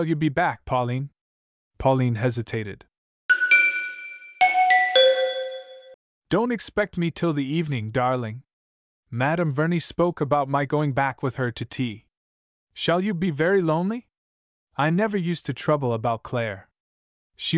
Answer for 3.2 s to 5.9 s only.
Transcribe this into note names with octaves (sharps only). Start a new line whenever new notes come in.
F#6
D7
F#5
B6
C5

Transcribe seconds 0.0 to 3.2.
you be back, Pauline? Pauline hesitated.